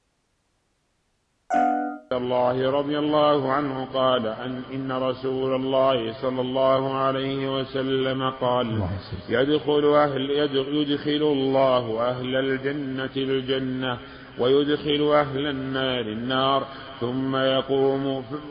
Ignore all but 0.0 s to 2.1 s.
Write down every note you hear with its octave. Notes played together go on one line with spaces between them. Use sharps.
B3 D4 D#5 F5 F#5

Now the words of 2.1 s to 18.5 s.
الله رضي الله عنه قال أن إن رسول الله صلى الله عليه وسلم قال يدخل أهل يدخل الله أهل الجنة الجنة ويدخل أهل النار النار ثم يقوم